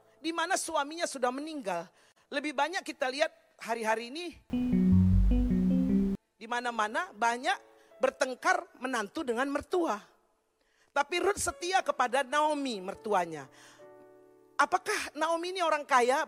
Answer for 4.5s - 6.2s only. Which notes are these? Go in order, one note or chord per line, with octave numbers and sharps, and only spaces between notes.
B3
F#3
F#2
G1
B3
F#3
C4
G3